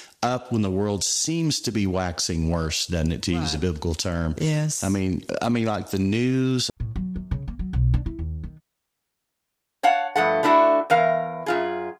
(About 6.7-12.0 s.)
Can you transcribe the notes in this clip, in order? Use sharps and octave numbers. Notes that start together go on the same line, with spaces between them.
A2
F#3
F#2
C#3
A#3
F#3
B1
D4
E4
D#2
D#3
C#5 F5 F#5 A5
G2 F3 A3 F#5
A3 D4 E4 F#4
E2 E3 A#4 F5
F#2 F4 G#4